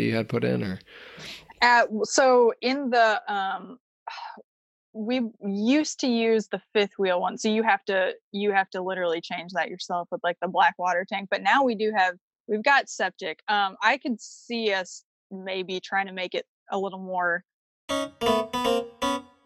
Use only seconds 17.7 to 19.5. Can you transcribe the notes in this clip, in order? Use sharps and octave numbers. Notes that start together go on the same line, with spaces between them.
C#4 D#4
A#3
A3 B3
B3
A#3 C4
B3 C#4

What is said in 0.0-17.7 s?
you had put in, or? Uh, so in the um, we used to use the fifth wheel one, so you have to you have to literally change that yourself with like the black water tank. But now we do have we've got septic. Um, I could see us maybe trying to make it a little more